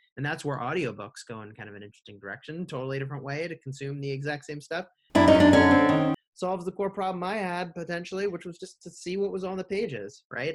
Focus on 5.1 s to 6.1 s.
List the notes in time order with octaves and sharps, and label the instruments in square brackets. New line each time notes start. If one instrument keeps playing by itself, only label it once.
[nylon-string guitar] F#2 D4 E4
C#4 D#4
F#2
D4
D3 C#4
C4
D#3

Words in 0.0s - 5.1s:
And that's where audiobooks go in kind of an interesting direction, totally different way to consume the exact same stuff